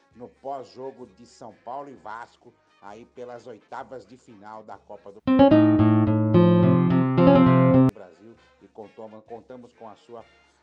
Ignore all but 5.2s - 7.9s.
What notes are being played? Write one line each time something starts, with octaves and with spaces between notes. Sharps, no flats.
C4
C#4
A2 D#4
A2
A2
F3
C3
C3
F3 C4
C#4
C4
C3
C3